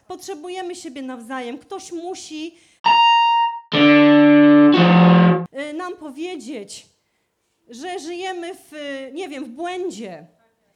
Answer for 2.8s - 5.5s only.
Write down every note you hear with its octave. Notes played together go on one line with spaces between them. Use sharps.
A#5
D3
F3 F#4